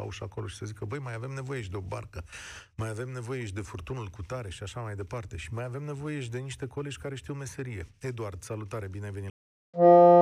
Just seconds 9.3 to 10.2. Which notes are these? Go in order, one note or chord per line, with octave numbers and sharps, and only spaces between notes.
F3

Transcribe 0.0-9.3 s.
ușa acolo și să zică, băi, mai avem nevoie și de o barcă, mai avem nevoie și de furtunul cu tare și așa mai departe. Și mai avem nevoie și de niște colegi care știu meserie. Eduard, salutare, bine ai venit